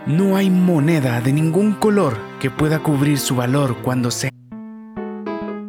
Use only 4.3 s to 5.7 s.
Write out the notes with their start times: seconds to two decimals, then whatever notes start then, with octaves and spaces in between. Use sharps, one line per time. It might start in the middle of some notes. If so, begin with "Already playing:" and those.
Already playing: B2
4.52 A3
4.96 G#3 F#4 A4
5.26 E4 G#4
5.41 G#3
5.48 G#4